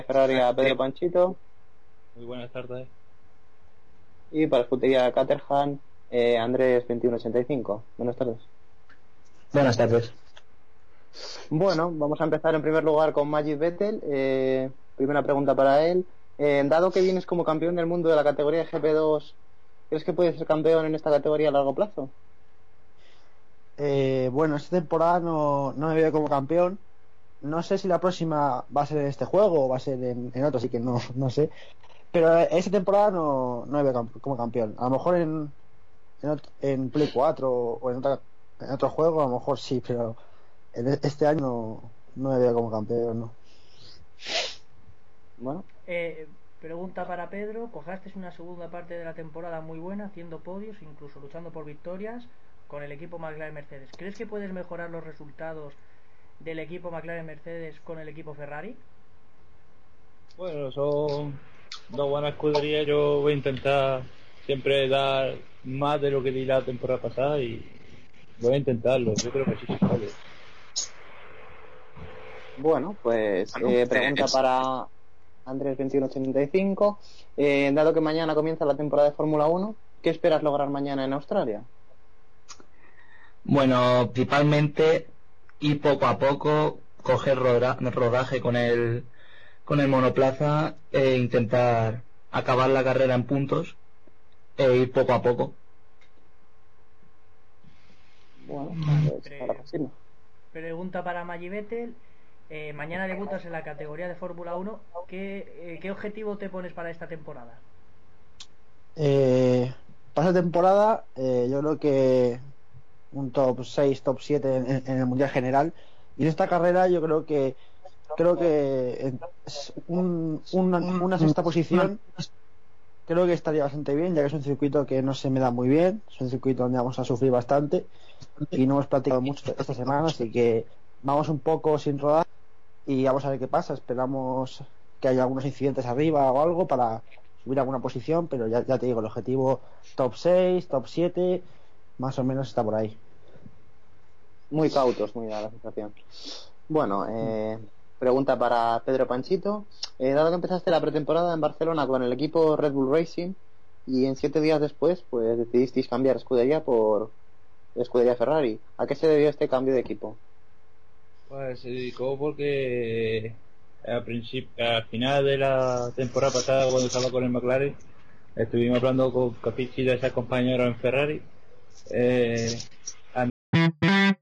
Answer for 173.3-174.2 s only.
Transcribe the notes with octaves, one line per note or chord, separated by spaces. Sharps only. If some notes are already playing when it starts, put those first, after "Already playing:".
E3
E3
G3